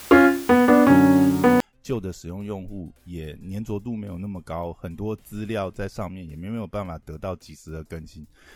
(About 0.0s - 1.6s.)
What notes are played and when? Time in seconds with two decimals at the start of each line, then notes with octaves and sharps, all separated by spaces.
0.11 C#4 F4
0.49 B3
0.68 B3 D4
0.86 F#2 D3 F#3 C#4
1.44 B3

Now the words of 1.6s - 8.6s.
旧的使用用户也粘着度没有那么高，很多资料在上面也没有办法得到及时的更新。